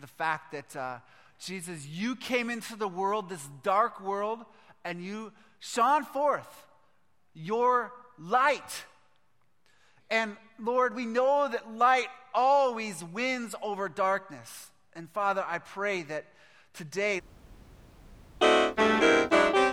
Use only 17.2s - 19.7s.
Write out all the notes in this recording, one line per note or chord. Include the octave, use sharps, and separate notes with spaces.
A3 C4 D4 E4 F#4 D#5
E2 G2 B2 A3
G2 B2 G#3 C4 E4 A#4
G#2 F#3 G#3 D4 E4
G3 C4 C#4 G4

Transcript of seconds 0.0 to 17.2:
the fact that. Uh, Jesus, you came into the world, this dark world, and you shone forth your light. And Lord, we know that light always wins over darkness. And Father, I pray that today,